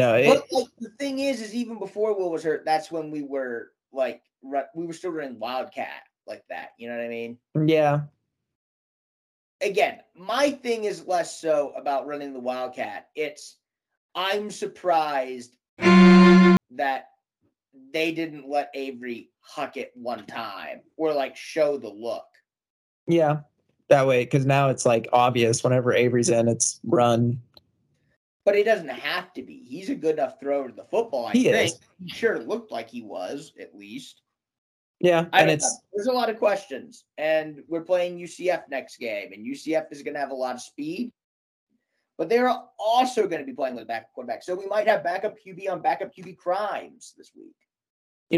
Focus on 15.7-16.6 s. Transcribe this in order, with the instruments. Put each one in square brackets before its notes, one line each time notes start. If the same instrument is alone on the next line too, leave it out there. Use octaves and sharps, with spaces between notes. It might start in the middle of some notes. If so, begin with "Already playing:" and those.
[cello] F#3 F4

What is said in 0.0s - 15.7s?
know. It, but, like, the thing is, is even before Will was hurt, that's when we were like, we were still running Wildcat like that. You know what I mean? Yeah again, my thing is less so about running the Wildcat. It's I'm surprised